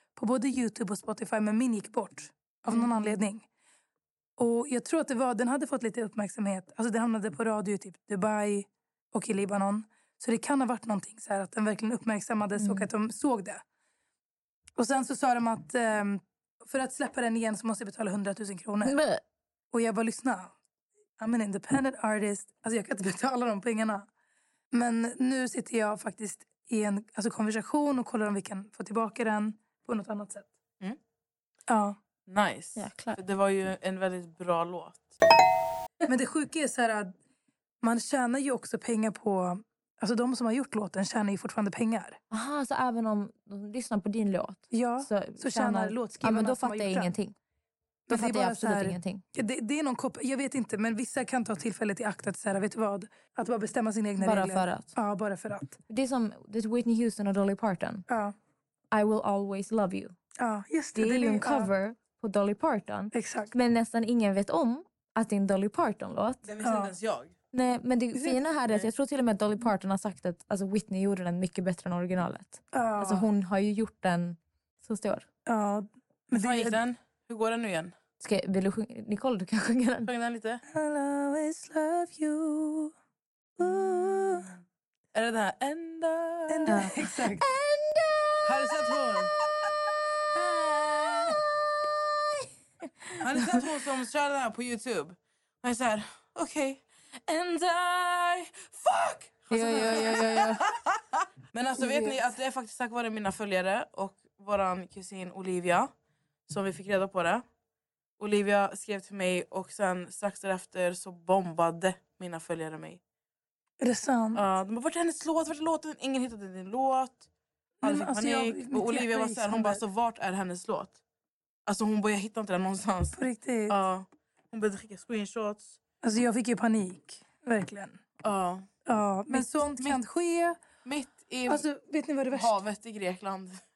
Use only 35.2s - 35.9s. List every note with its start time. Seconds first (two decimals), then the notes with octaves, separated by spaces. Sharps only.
35.22 E5
35.31 A#5
35.39 F#5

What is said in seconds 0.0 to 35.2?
på både Youtube och Spotify men min gick bort av någon anledning. Och jag tror att det var, den hade fått lite uppmärksamhet. Alltså den hamnade på radio i typ Dubai och i Libanon. Så det kan ha varit någonting så här att den verkligen uppmärksammades och att de såg det. Och sen så sa de att ehm, för att släppa den igen så måste jag betala 100 000 kronor. Bleh. Och jag bara lyssna. I'm an independent artist. Alltså jag kan inte betala de pengarna. Men nu sitter jag faktiskt i en alltså konversation och kollar om vi kan få tillbaka den på något annat sätt. Mm. Ja. Nice. Jäklar. För det var ju en väldigt bra låt.